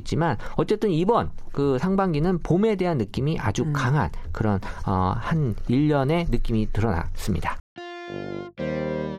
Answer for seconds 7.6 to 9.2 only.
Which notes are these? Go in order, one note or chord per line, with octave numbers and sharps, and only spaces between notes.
F4
G1
D#2 G3 C5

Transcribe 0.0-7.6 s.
있지만 어쨌든 이번 그 상반기는 봄에 대한 느낌이 아주 음. 강한 그런 어, 한 1년의 느낌이 드러났습니다.